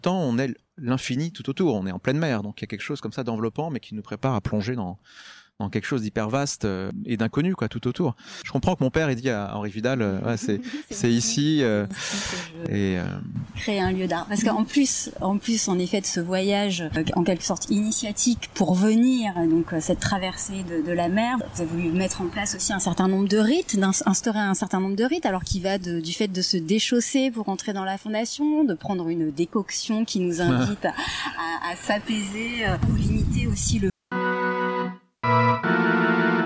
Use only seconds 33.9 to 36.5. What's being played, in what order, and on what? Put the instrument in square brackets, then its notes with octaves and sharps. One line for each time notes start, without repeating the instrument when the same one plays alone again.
[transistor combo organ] F#3 B3
A#2 B4 E5 B5 D6
E3 F3 A3 A#3 F#4